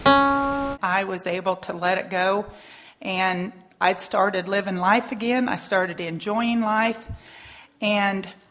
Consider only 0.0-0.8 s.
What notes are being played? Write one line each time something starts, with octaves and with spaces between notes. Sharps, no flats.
C#4